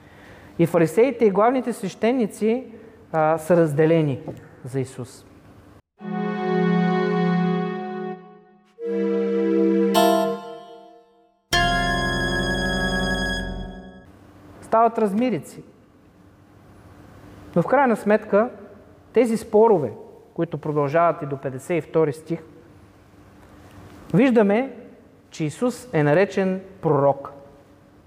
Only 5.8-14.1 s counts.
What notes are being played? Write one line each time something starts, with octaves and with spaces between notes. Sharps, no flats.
F3 G#3 F#4
G3 E4 A#4
E4 F4 A5
F1 C2 F#3 F4 G#6